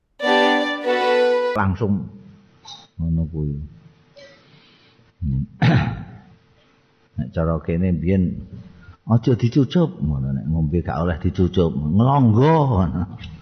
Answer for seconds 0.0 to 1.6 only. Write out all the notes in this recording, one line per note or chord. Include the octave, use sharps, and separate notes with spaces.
B3 D4 G4 D5
B3 F#4 A4 B4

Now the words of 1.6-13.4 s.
langsung ngono kuwi. Nek cara kene biyen aja dicucup ngono nek ngombe gak oleh dicucup nglonggo